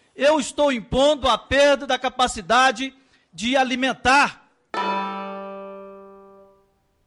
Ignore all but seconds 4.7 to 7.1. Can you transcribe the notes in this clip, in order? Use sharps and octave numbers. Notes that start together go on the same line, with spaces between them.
G3 A4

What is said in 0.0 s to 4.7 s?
eu estou impondo a perda da capacidade de alimentar